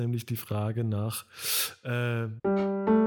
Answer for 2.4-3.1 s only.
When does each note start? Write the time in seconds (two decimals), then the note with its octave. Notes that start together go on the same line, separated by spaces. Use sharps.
2.44 G3
2.87 A3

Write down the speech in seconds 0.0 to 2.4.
nämlich die Frage nach äh,